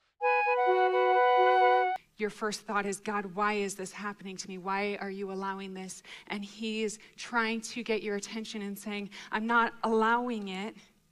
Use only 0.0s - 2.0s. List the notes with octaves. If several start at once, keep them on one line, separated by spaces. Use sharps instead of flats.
B4 G#5
B4
F#5
F#4
B4 F#5
B4
F#4
B4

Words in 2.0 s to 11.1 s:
your first thought is, God, why is this happening to me? Why are you allowing this? And He is trying to get your attention and saying, I'm not allowing it.